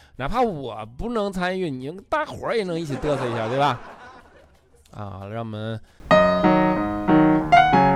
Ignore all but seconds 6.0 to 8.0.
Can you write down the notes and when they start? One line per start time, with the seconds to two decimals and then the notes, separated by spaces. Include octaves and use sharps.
6.11 F#2 D#5
6.43 D#3 F#3
6.76 G#2
7.08 D#3 F#3
7.41 D#2
7.52 F5
7.57 F#5
7.72 C#3 F#3 G#5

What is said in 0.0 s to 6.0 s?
哪怕我不能参与，你大伙儿也能一起嘚瑟一下，对吧？啊，让我们